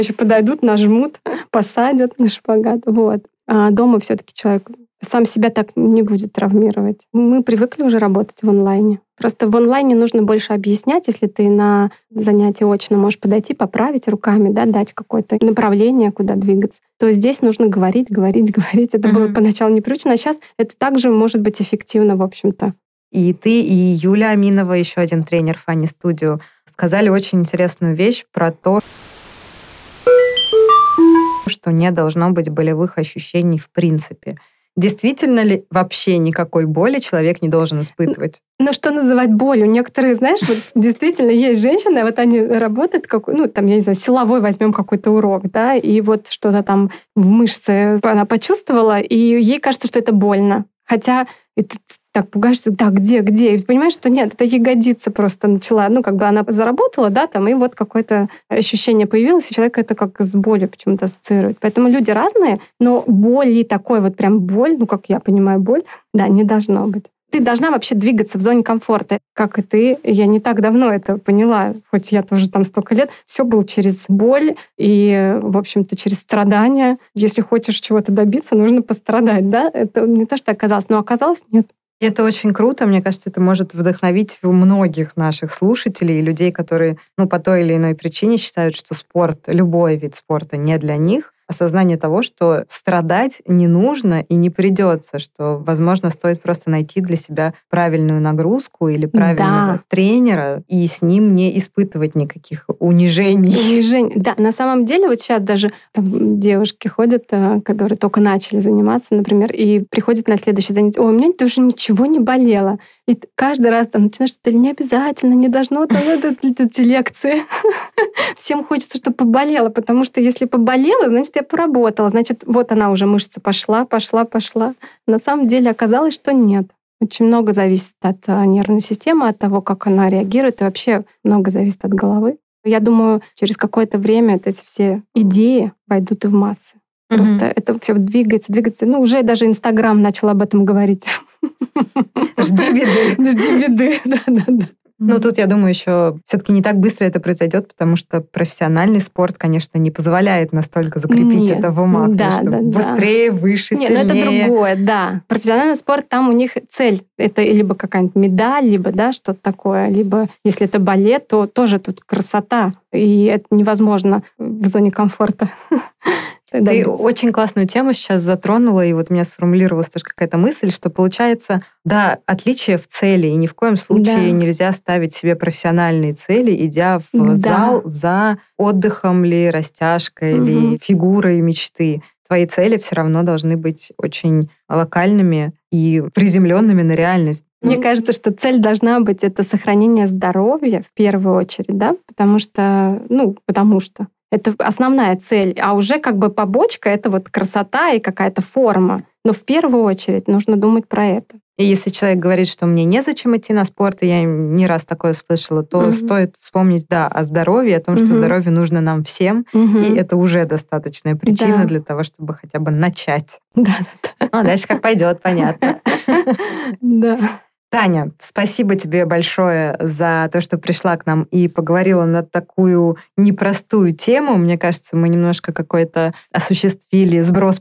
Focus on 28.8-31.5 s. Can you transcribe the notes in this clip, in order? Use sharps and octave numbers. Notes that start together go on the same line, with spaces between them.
B4
B6
G7
A4
D6
E4
B5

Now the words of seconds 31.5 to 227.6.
что не должно быть болевых ощущений в принципе. Действительно ли вообще никакой боли человек не должен испытывать? Ну, что называть болью? Некоторые, знаешь, вот действительно есть женщины, вот они работают, как, ну, там, я не знаю, силовой возьмем какой-то урок, да, и вот что-то там в мышце она почувствовала, и ей кажется, что это больно. Хотя ты так пугаешься, да, где, где? И понимаешь, что нет, это ягодица просто начала, ну, как бы она заработала, да, там, и вот какое-то ощущение появилось, и человек это как с болью почему-то ассоциирует. Поэтому люди разные, но боли такой вот прям боль, ну, как я понимаю, боль, да, не должно быть ты должна вообще двигаться в зоне комфорта, как и ты. Я не так давно это поняла, хоть я тоже там столько лет. Все было через боль и, в общем-то, через страдания. Если хочешь чего-то добиться, нужно пострадать, да? Это не то, что оказалось, но оказалось нет. Это очень круто. Мне кажется, это может вдохновить многих наших слушателей и людей, которые ну, по той или иной причине считают, что спорт, любой вид спорта не для них осознание того, что страдать не нужно и не придется, что, возможно, стоит просто найти для себя правильную нагрузку или правильного да. тренера и с ним не испытывать никаких унижений. Унижений. Да, на самом деле вот сейчас даже там, девушки ходят, э, которые только начали заниматься, например, и приходят на следующее занятие. Ой, у меня тоже ничего не болело. И каждый раз там начинаешь что-то не обязательно, не должно там эти лекции. Всем хочется, чтобы поболело, потому что если поболело, значит, я поработала, значит, вот она уже мышца пошла, пошла, пошла. На самом деле оказалось, что нет. Очень много зависит от а, нервной системы, от того, как она реагирует, и вообще много зависит от головы. Я думаю, через какое-то время эти все идеи пойдут и в массы. Просто mm-hmm. это все двигается, двигается. Ну, уже даже Инстаграм начал об этом говорить. Жди беды. Жди беды, да-да-да. Ну, тут, я думаю, еще все-таки не так быстро это произойдет, потому что профессиональный спорт, конечно, не позволяет настолько закрепить Нет. это в умах. Да, что да, да. быстрее, выше, Нет, ну сильнее. это другое, да. Профессиональный спорт, там у них цель. Это либо какая-нибудь медаль, либо, да, что-то такое. Либо, если это балет, то тоже тут красота. И это невозможно в зоне комфорта. Ты очень классную тему сейчас затронула, и вот у меня сформулировалась тоже какая-то мысль, что получается, да, отличие в цели, и ни в коем случае Да. нельзя ставить себе профессиональные цели, идя в Да. зал за отдыхом ли, растяжкой ли, Мгм. фигурой мечты. Твои цели все равно должны быть очень локальными и приземленными на реальность. Мне кажется, что цель должна быть это сохранение здоровья в первую очередь, да, потому что, ну, потому что это основная цель, а уже как бы побочка это вот красота и какая-то форма. Но в первую очередь нужно думать про это. И если человек говорит, что мне незачем идти на спорт, и я не раз такое слышала, то Мгм. стоит вспомнить, да, о здоровье, о том, что Мгм. здоровье нужно нам всем, Мгм. и это уже достаточная причина Да. для того, чтобы хотя бы начать. Да, А дальше как пойдет, понятно. да. Таня, спасибо тебе большое за то, что пришла к нам и поговорила на такую непростую тему. Мне кажется, мы немножко какой-то осуществили сброс